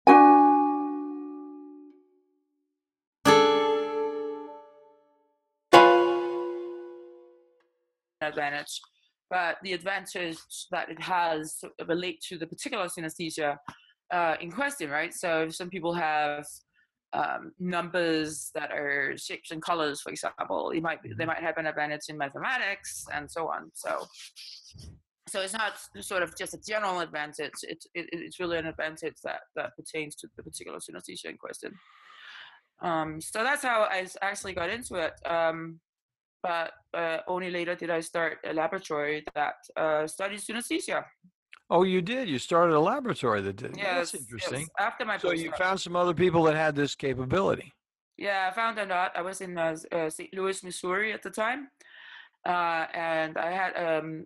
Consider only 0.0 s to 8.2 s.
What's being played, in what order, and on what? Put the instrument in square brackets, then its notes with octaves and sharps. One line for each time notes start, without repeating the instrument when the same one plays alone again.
[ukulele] D4 D#4 F#4 G#5
[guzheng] D4 G#4 A4
[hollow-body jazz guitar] F4 B4 C#5 F5 G#5 B5